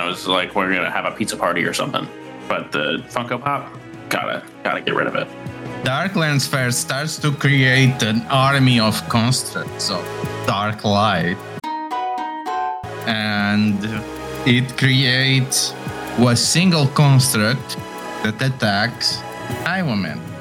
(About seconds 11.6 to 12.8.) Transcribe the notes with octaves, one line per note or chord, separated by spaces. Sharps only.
D#4
F#4 B4 D#5
D#4
F#4 A4 C5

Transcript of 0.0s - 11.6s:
I was like, we're gonna have a pizza party or something. But the Funko Pop, gotta gotta get rid of it. Dark Lance Fair starts to create an army of constructs of dark light,